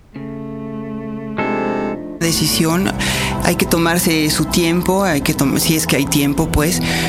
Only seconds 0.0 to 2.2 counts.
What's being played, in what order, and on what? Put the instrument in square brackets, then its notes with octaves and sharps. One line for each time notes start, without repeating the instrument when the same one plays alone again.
[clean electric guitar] C#3 [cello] A3
[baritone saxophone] C3 [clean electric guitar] F3 D4 D#4 [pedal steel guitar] G#3 A4